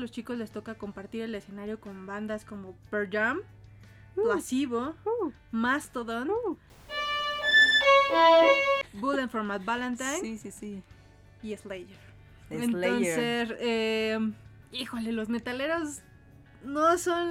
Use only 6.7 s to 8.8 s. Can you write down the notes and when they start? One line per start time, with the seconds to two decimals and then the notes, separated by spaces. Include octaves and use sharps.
6.92 D5
7.45 A6
7.83 C#5
8.13 E4
8.46 C#5